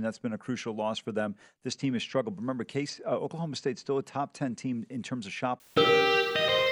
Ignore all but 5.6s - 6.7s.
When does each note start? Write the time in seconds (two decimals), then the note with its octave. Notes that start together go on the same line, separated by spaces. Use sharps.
5.77 G4 A#4
6.36 D#5
6.49 C5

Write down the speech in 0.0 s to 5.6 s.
That's been a crucial loss for them. This team has struggled. But remember, Case, uh, Oklahoma State's still a top 10 team in terms of shot